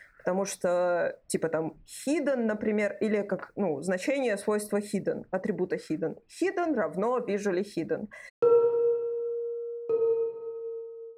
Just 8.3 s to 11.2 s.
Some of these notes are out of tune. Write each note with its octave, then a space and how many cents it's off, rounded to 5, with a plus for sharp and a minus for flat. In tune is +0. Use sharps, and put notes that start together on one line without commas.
A#4 +15
A#4 -30